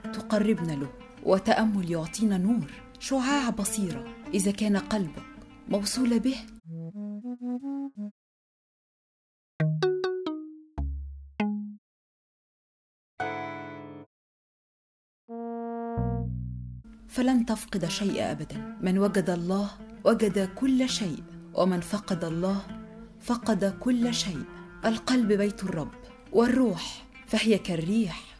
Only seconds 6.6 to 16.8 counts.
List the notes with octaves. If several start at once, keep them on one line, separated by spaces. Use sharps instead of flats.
E3
G#3
B3
B3
C#4
G#3
D#3
F#4
F#4
D#4
C#2
G#3
G#2 D3 E4 F#5
A#3
B1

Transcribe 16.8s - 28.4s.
فلن تفقد شيء أبدا. من وجد الله وجد كل شيء. ومن فقد الله فقد كل شيء. القلب بيت الرب والروح فهي كالريح